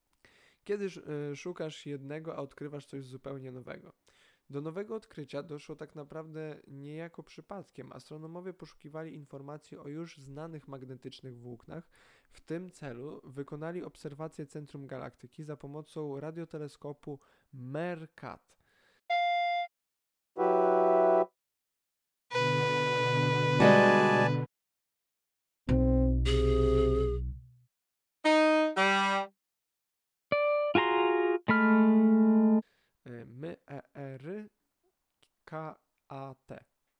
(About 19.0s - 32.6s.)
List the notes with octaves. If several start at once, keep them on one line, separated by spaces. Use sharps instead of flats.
F5
F#3 E4 F#4 G4 B4 E5
B2 D3 B4
G3 G#3 F#4 D5 G#5 A5
B1 C4
C3 G#4
D#4
G3
D5
F4 F#4 G#4 A#5 C6
G#3 A3 B5 F6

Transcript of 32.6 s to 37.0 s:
M-E-R-K-A-T.